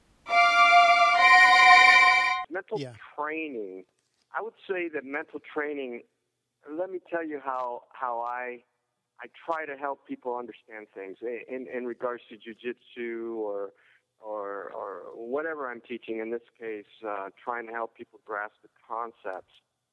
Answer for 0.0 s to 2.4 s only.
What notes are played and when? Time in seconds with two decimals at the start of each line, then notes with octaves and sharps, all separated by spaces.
0.31 F5 D6
1.20 F#5 C6 A#6 D7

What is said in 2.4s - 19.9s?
Mental yeah. training. I would say that mental training let me tell you how how i i try to help people understand things in in regards to jiu-jitsu or or or whatever i'm teaching. In this case uh, trying to help people grasp the concepts